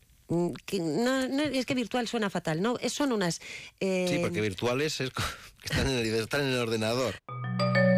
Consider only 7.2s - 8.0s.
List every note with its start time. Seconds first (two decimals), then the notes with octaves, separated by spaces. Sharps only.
7.29 B2
7.44 F#3
7.59 B2 D5
7.75 F#3 C#5